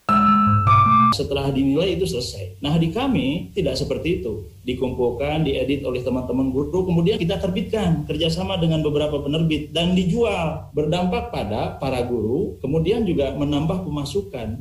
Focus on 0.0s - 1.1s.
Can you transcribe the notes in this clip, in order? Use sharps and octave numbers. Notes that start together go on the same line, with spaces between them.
G#3 E6
G#3
G#2
B2 D6
A3